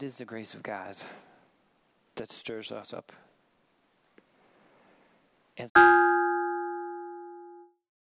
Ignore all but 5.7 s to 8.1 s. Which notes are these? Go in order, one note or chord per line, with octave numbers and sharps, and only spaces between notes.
F4 G#5 D#6 F6 G6 G#6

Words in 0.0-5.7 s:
is the grace of God that stirs us up. And